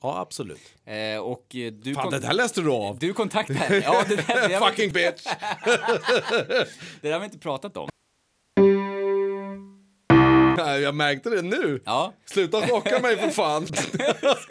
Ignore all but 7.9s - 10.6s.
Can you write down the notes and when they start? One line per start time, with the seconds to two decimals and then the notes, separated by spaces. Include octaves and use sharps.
8.57 G3
10.10 C2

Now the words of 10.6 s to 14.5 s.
Nej, jag märkte det nu. Ja. Sluta chocka mig för fan.